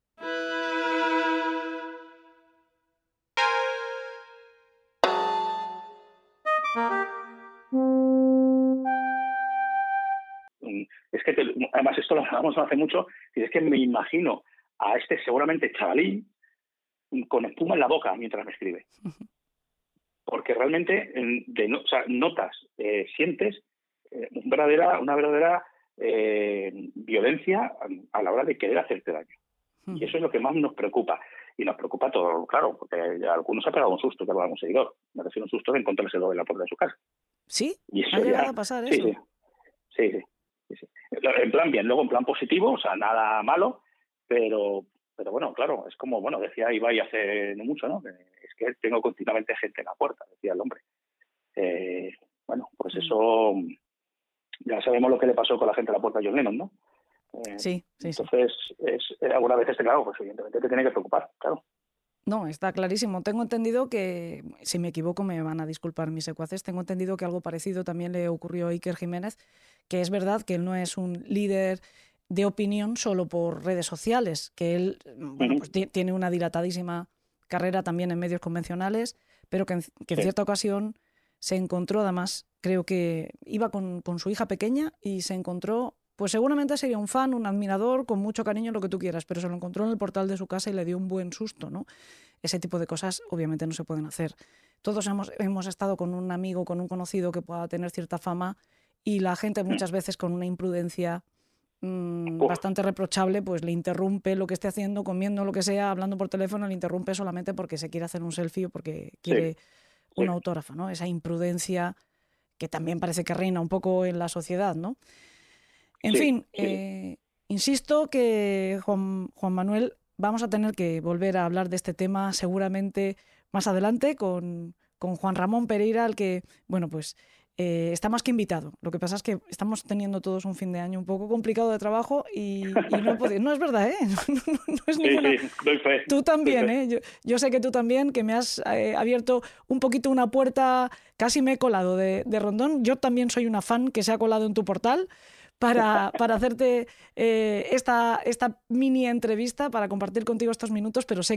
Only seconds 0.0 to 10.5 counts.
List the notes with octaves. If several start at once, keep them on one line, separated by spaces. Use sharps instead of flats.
E4 B4
A#4 C5 G#5
F#3 G#3 G#4 A5
D#5
D6
A#3
G4
C4
G5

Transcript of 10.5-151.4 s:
Mm, es que además esto lo hablamos hace mucho, y es que me imagino a este seguramente chavalín con espuma en la boca mientras me escribe. Porque realmente de, o sea, notas, sientes verdadera, una verdadera violencia a la hora de querer hacerte daño. Hmm. Y eso es lo que más nos preocupa. Y nos preocupa todo, claro, porque a algunos ha pegado un susto, que un seguidor. Me refiero a un susto de encontrarse en la puerta de su casa. ¿Sí? Y ¿Ha llegado a pasar eso? Sí, sí. Sí, En plan bien, luego en plan positivo, o sea, nada malo, pero pero bueno, claro, es como, bueno, decía Ibai hace no mucho, ¿no? Es que tengo continuamente gente en la puerta, decía el hombre. Eh, bueno, pues hmm. eso ya sabemos lo que le pasó con la gente a la puerta a John Lennon, ¿no? Eh, sí, sí. Entonces, es, eh, alguna vez este claro, pues evidentemente te tiene que preocupar, claro. No, está clarísimo. Tengo entendido que, si me equivoco, me van a disculpar mis secuaces, tengo entendido que algo parecido también le ocurrió a Iker Jiménez, que es verdad que él no es un líder de opinión solo por redes sociales, que él bueno, pues tiene una dilatadísima carrera también en medios convencionales, pero que en, cierta ocasión se encontró además creo que iba con, su hija pequeña y se encontró, pues seguramente sería un fan, un admirador, con mucho cariño, lo que tú quieras, pero se lo encontró en el portal de su casa y le dio un buen susto, ¿no? Ese tipo de cosas obviamente no se pueden hacer. Todos hemos, hemos estado con un amigo, con un conocido que pueda tener cierta fama y la gente muchas veces con una imprudencia mm, bastante reprochable, pues le interrumpe lo que esté haciendo, comiendo lo que sea, hablando por teléfono, le interrumpe solamente porque se quiere hacer un selfie o porque quiere un autógrafo, ¿no? Esa imprudencia que también parece que reina un poco en la sociedad, ¿no? En fin, eh, insisto que Juan, Juan Manuel, vamos a tener que volver a hablar de este tema seguramente más adelante con, con Juan Ramón Pereira, al que, bueno, pues eh, está más que invitado. Lo que pasa es que estamos teniendo todos un fin de año un poco complicado de trabajo y, no he podido. No es verdad, ¿eh? No, es ninguna... Tú también, ¿eh? Yo, sé que tú también, que me has eh, abierto un poquito una puerta, casi me he colado de, Rondón. Yo también soy una fan que se ha colado en tu portal. Para, para, hacerte eh, esta, esta mini entrevista, para compartir contigo estos minutos, pero sé